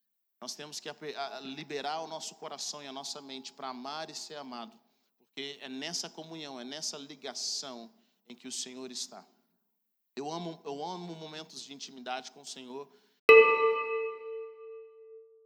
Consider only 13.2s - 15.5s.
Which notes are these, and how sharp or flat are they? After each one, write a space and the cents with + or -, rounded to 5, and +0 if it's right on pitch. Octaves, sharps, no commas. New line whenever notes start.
A4 +25